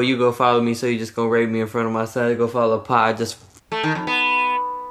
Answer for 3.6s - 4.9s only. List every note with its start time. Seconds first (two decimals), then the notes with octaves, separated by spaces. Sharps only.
3.72 A3
3.83 D#3
3.95 F2
4.07 B3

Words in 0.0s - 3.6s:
You go follow me, so you just gonna rape me in front of my son. Go follow pod, just